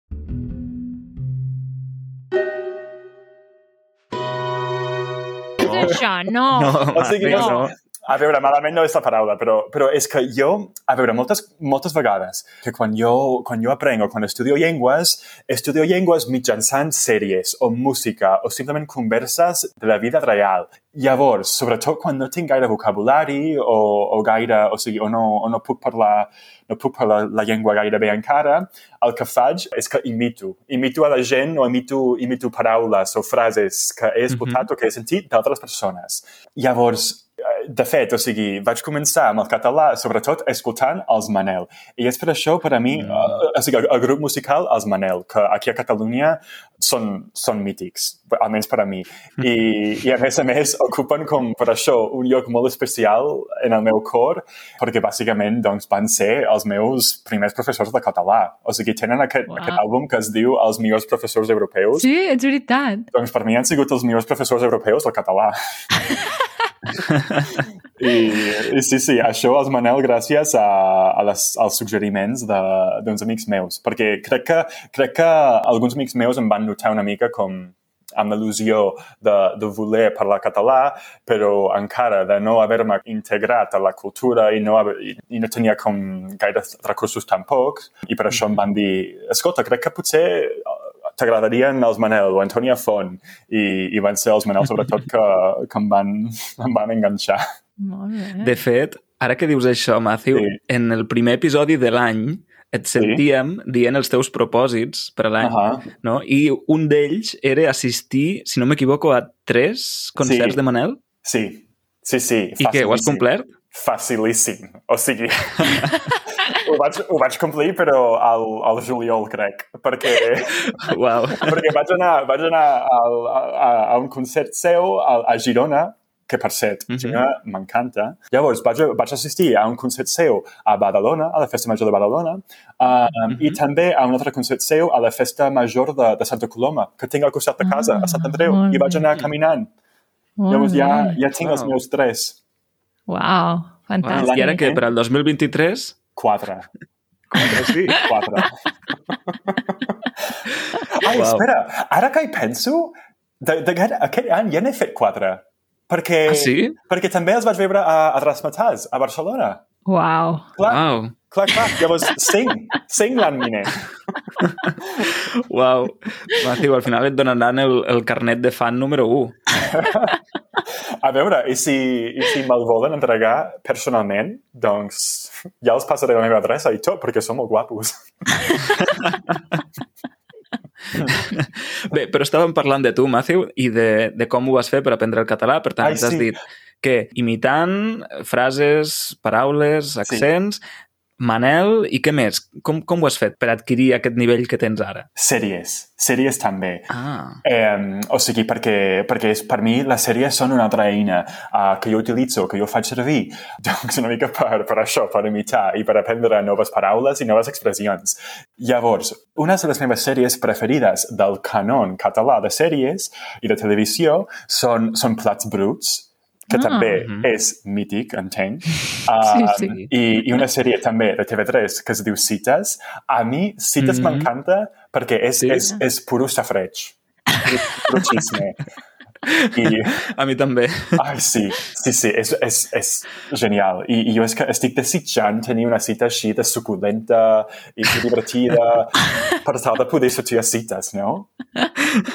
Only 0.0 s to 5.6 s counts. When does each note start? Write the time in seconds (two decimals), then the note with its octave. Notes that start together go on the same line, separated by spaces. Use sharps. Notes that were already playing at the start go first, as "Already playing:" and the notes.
0.11 D2
0.28 E2 B2
0.49 F3 B3
1.17 C3
2.32 F#4 G4 D#5
4.12 C3 F#4 B4 D#5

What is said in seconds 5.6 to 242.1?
dius això? No. No, o sigui, no, no. A veure, malament no és la paraula, però, però és que jo, a veure, moltes, moltes vegades, que quan jo, quan jo aprenc o quan estudio llengües, estudio llengües mitjançant sèries o música o simplement converses de la vida real. Llavors, sobretot quan no tinc gaire vocabulari o, o gaire, o sigui, o no, o no puc parlar no puc parlar la llengua gaire bé encara, el que faig és que imito. Imito a la gent o imito, imito paraules o frases que he escoltat mm -hmm. o que he sentit d'altres persones. Llavors, de fet, o sigui, vaig començar amb el català, sobretot escoltant els Manel. I és per això, per a mi, mm. uh, o sigui, el, el grup musical, els Manel, que aquí a Catalunya són, són mítics, almenys per a mi. I, I a més a més, ocupen com per això un lloc molt especial en el meu cor, perquè bàsicament doncs, van ser els meus primers professors de català. O sigui, tenen aquest, wow. aquest àlbum que es diu Els millors professors europeus. Sí, és veritat. Doncs per mi han sigut els millors professors europeus del català. I, I sí, sí, això els Manel gràcies a, a les, als suggeriments d'uns amics meus, perquè crec que, crec que alguns amics meus em van notar una mica com amb il·lusió de, de voler parlar català, però encara de no haver-me integrat a la cultura i no, haver, i no tenia com gaire recursos tampoc, i per això em van dir, escolta, crec que potser t'agradarien els Manel o Antònia Font i, i van ser els Manel sobretot que, que em, van, em van enganxar. Molt bé. De fet, ara que dius això, Matthew, sí. en el primer episodi de l'any et sentíem sí. dient els teus propòsits per a l'any, uh -huh. no? I un d'ells era assistir, si no m'equivoco, a tres concerts sí. de Manel? Sí, sí, sí. I què, ho has complert? Facilíssim. O sigui, ho, vaig, ho vaig complir, però al, al juliol, crec, perquè, wow. perquè vaig anar, vaig anar al, a, a un concert seu a, a Girona, que per cert, mm -hmm. Girona m'encanta. Llavors vaig, vaig assistir a un concert seu a Badalona, a la Festa Major de Badalona, uh, mm -hmm. i també a un altre concert seu a la Festa Major de, de Santa Coloma, que tinc al costat de casa, ah, a Sant Andreu, i vaig anar caminant. Llavors ja, ja tinc wow. els meus tres. Uau, fantàstic. Wow. I ara què, per al 2023? Quatre. Quatre, sí, quatre. Ai, wow. espera, ara que hi penso, de, de, aquest any ja n'he fet quatre. Perquè, ah, sí? perquè també els vaig veure a, a Rasmataz, a Barcelona. Uau. Clar, wow. clar, clar. Llavors, cinc. Cinc l'any miner. Uau. Matthew, al final et donaran el, el carnet de fan número 1. A veure, i si, i si me'l volen entregar personalment, doncs ja els passaré la meva adreça i tot, perquè som molt guapos. Bé, però estàvem parlant de tu, Matthew, i de, de com ho vas fer per aprendre el català. Per tant, Ai, ens has sí. dit que imitant frases, paraules, accents, Manel, i què més? Com, com ho has fet per adquirir aquest nivell que tens ara? Sèries. Sèries també. Ah, Eh, o sigui, perquè, perquè és, per mi les sèries són una altra eina uh, que jo utilitzo, que jo faig servir, doncs una mica per, per això, per imitar i per aprendre noves paraules i noves expressions. Llavors, una de les meves sèries preferides del canon català de sèries i de televisió són, són Plats Bruts, que Ah. també Mhm. és mític, entenc. Uh, sí. I, I una sèrie també de TV3 que es diu Cites. A mi Cites Mhm. m'encanta perquè és, Sí? és, és puro safreig. Puro xisme. I, a mi també. ai, sí, sí, sí, és, és, és genial. I, I jo és que estic desitjant tenir una cita així de suculenta i divertida per tal de poder sortir a cites, no?